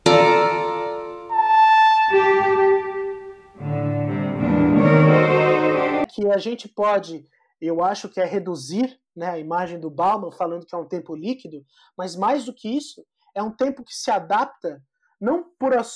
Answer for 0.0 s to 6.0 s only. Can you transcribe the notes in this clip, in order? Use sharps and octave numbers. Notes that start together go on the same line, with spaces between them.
F4 A4 D5 A#5
A5
G4
A2 D3
C3 G3
E2 A#2 G#3 D4
C3 D#3 A#4 C#5 D5
D#4 F#4 A4 C5 D#5
D4 G4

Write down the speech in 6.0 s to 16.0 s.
Que a gente pode, eu acho que é reduzir né, a imagem do Bauman falando que é um tempo líquido, mas mais do que isso, é um tempo que se adapta não por